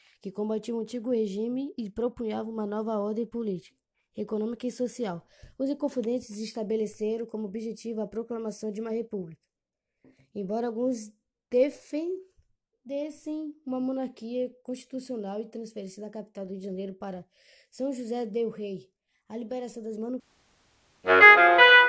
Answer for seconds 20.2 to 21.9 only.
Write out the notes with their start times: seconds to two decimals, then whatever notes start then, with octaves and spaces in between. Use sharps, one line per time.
21.07 F#2
21.21 G#4
21.36 F3
21.58 B4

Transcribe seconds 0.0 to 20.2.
que combatia o antigo regime e propunhava uma nova ordem política, econômica e social. Os inconfidentes estabeleceram como objetivo a proclamação de uma república. Embora alguns defendessem uma monarquia constitucional e transferência da capital do Rio de Janeiro para São José del Rei, a liberação das